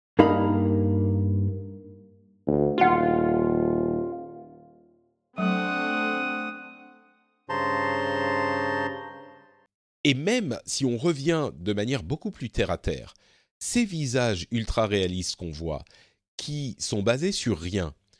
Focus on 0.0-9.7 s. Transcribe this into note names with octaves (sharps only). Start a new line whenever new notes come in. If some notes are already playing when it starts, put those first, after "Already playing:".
G2 A#3 D#4 A#4 F5 B5
D2
D#1 F4 F#4 F#5
F#3 A3 C4 D4 F#5 D#6
G2 C#3 C5 A5 A#5 C6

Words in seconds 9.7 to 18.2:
et même si on revient de manière beaucoup plus terre à terre, ces visages ultra réalistes qu'on voit, qui sont basés sur rien,